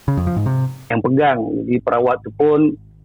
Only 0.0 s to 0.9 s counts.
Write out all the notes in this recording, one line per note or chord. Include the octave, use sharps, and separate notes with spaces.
C#3
F2
F3
G#2
C3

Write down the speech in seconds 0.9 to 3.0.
yang pegang jadi perawat tu pun